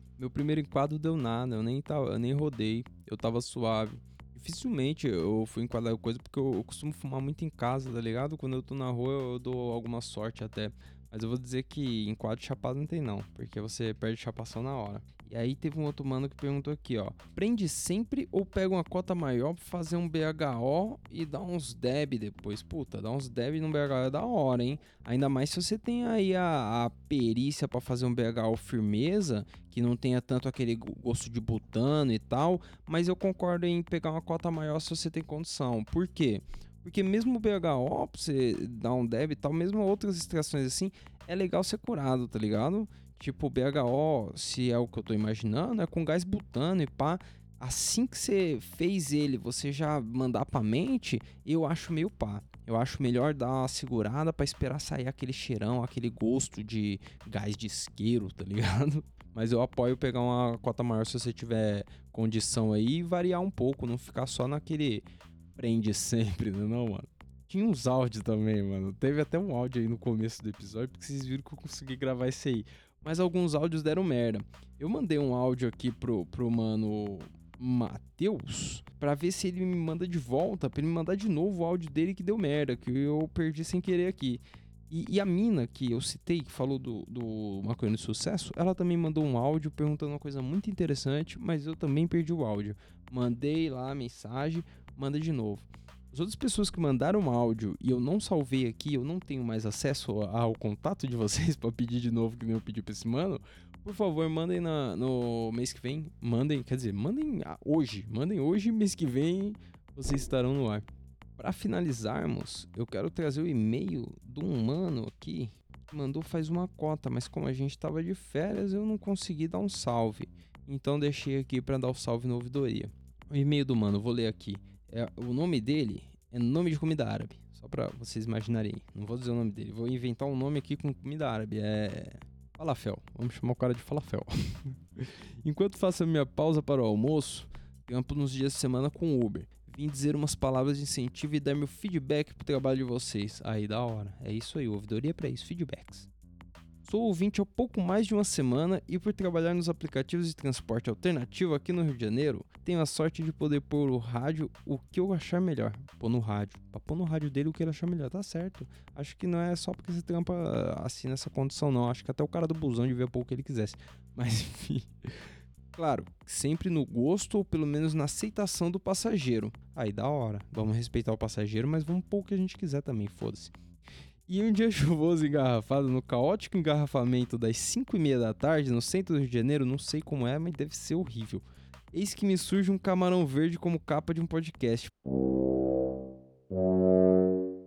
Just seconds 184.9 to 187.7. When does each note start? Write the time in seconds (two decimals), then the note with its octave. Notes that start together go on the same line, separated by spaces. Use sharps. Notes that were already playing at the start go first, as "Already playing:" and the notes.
185.06 C2
186.51 F#2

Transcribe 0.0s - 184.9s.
meu primeiro enquadro deu nada, eu nem, tava, eu nem rodei, eu tava suave. Dificilmente eu fui enquadrar coisa porque eu, costumo fumar muito em casa, tá ligado? Quando eu tô na rua eu dou alguma sorte até. Mas eu vou dizer que em quadro chapado não tem não, porque você perde chapação na hora. E aí teve um outro mano que perguntou aqui, ó. Prende sempre ou pega uma cota maior pra fazer um BHO e dar uns deb depois? Puta, dar uns deb no BHO é da hora, hein? Ainda mais se você tem aí a, a perícia para fazer um BHO firmeza, que não tenha tanto aquele gosto de butano e tal. Mas eu concordo em pegar uma cota maior se você tem condição. Por quê? Mesmo o BHO, pra você dar um deb e tal, mesmo outras extrações assim, é legal ser curado, tá ligado? Tipo, o BHO, se é o que eu tô imaginando, é com gás butano e pá. Assim que você fez ele, você já mandar pra mente, eu acho meio pá. Eu acho melhor dar uma segurada para esperar sair aquele cheirão, aquele gosto de gás de isqueiro, tá ligado? Mas eu apoio pegar uma cota maior se você tiver condição aí e variar um pouco, não ficar só naquele prende sempre, né, não, mano? Tinha uns áudios também, mano. Teve até um áudio aí no começo do episódio, porque vocês viram que eu consegui gravar esse aí. Mas alguns áudios deram merda. Eu mandei um áudio aqui pro, pro mano Matheus para ver se ele me manda de volta, pra ele me mandar de novo o áudio dele que deu merda, que eu perdi sem querer aqui. E, e, a mina que eu citei, que falou do, do Maconha de Sucesso, ela também mandou um áudio perguntando uma coisa muito interessante, mas eu também perdi o áudio. Mandei lá a mensagem, manda de novo. As outras pessoas que mandaram áudio e eu não salvei aqui, eu não tenho mais acesso ao contato de vocês para pedir de novo que nem eu pedi pra esse mano. Por favor, mandem na, no mês que vem. Mandem, quer dizer, mandem hoje. Mandem hoje, mês que vem vocês estarão no ar. Para finalizarmos, eu quero trazer o e-mail de um mano aqui que mandou faz uma cota, mas como a gente estava de férias, eu não consegui dar um salve. Então deixei aqui para dar o salve no ouvidoria. O e-mail do mano, vou ler aqui. É, o nome dele é nome de comida árabe, só para vocês imaginarem. Não vou dizer o nome dele, vou inventar um nome aqui com comida árabe. É falafel. Vamos chamar o cara de falafel. Enquanto faço a minha pausa para o almoço, campo nos dias de semana com Uber vim dizer umas palavras de incentivo e dar meu feedback pro trabalho de vocês. Aí, da hora. É isso aí, ouvidoria para isso, feedbacks. Sou ouvinte há pouco mais de uma semana e por trabalhar nos aplicativos de transporte alternativo aqui no Rio de Janeiro, tenho a sorte de poder pôr o rádio o que eu achar melhor. Pôr no rádio. Pra pôr no rádio dele o que ele achar melhor, tá certo. Acho que não é só porque você trampa assim nessa condição, não. Acho que até o cara do busão devia pôr o que ele quisesse. Mas enfim. Claro, sempre no gosto ou pelo menos na aceitação do passageiro. Aí da hora, vamos respeitar o passageiro, mas vamos pôr o que a gente quiser também, foda-se. E um dia chuvoso engarrafado no caótico engarrafamento das 5 e meia da tarde no centro do Rio de Janeiro, não sei como é, mas deve ser horrível. Eis que me surge um camarão verde como capa de um podcast.